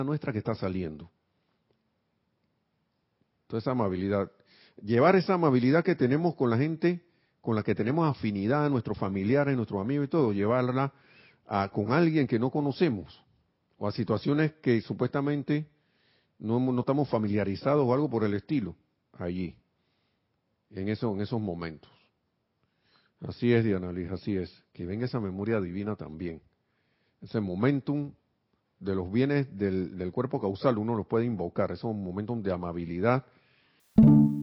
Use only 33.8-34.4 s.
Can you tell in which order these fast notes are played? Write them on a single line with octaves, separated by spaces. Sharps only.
A3 D3 D4